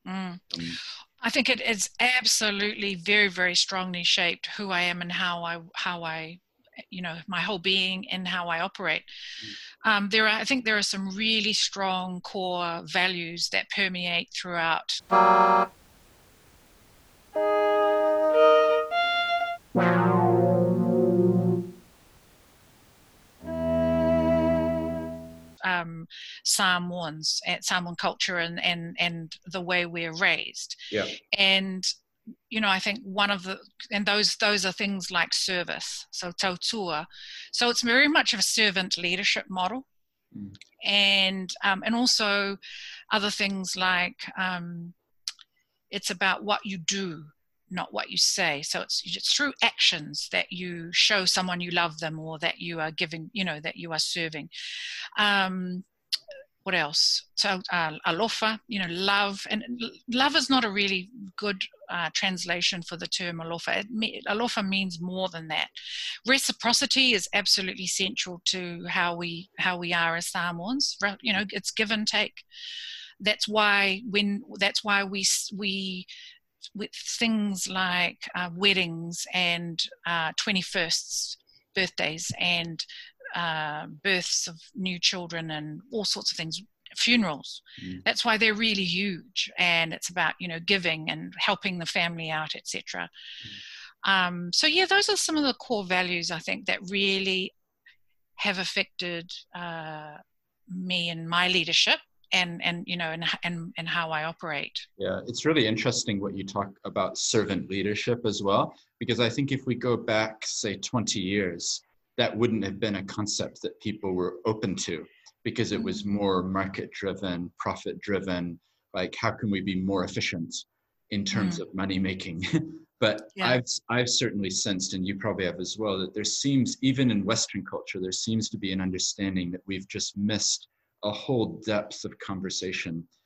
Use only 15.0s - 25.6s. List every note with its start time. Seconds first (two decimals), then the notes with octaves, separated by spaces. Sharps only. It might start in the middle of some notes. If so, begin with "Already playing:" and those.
15.11 F#3 G3 A#3
17.36 D#4 G#4
18.31 A#4 D#5
18.93 F5
19.75 A#2 F3 F#3
23.44 E2 E4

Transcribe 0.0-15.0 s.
Mm. Um, I think it is absolutely very, very strongly shaped who I am and how I how I you know my whole being and how I operate. Mm. Um, there are I think there are some really strong core values that permeate throughout